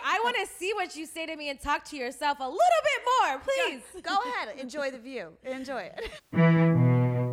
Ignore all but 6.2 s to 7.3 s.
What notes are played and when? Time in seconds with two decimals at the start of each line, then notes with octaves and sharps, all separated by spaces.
6.35 E3
6.75 B2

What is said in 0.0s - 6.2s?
I want to see what you say to me and talk to yourself a little bit more, please. Go ahead, enjoy the view. Enjoy it.